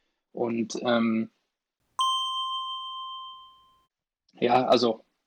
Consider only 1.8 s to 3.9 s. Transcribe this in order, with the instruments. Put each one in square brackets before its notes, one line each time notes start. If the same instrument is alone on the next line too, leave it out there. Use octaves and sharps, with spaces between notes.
[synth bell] C6 G7